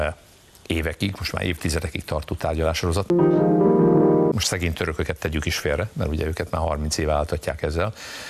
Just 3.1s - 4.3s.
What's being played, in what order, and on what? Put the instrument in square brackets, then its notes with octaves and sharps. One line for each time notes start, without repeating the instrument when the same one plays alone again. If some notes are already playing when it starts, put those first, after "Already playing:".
Already playing: [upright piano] F3
[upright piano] D#3 [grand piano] D#4 G4
[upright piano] D#4
[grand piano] F3 G#3
[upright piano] D#4
[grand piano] G3
[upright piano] A#3
[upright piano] D#3 [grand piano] F3
[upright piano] D#3
[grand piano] G3
[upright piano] D#4